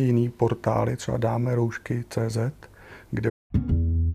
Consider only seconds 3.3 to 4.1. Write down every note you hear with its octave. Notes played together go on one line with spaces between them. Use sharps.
B3 C#4
E2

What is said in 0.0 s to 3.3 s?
jiný portály, třeba dáme roušky CZ, kde